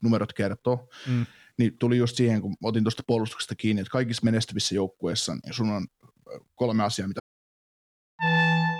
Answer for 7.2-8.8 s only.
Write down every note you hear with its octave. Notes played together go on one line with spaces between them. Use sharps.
E3 A5